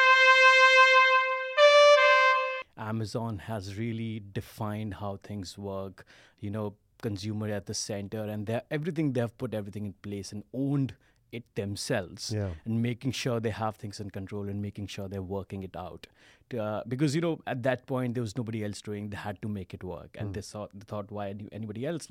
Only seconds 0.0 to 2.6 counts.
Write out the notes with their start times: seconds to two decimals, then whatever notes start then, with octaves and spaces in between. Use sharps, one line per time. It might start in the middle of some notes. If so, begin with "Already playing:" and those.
Already playing: C5
1.58 D5
1.97 C5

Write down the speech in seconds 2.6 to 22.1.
Amazon has really defined how things work, you know, consumer at the center and everything they've put everything in place and owned it themselves Yeah. and making sure they have things in control and making sure they're working it out. Uh, because you know at that point there was nobody else doing. They had to make it work, and they thought they thought why anybody else?